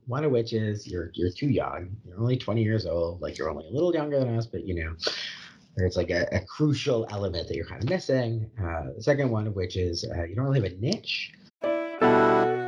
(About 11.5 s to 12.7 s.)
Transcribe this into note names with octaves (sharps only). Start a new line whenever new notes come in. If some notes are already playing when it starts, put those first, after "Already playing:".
E4 D5
B2 G3 D4 E4 F#4 A4 F#5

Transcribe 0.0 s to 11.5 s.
One of which is you're you're too young. You're only 20 years old. Like you're only a little younger than us, but you know there's like a, a crucial element that you're kind of missing. Uh, the second one of which is you don't really have a niche.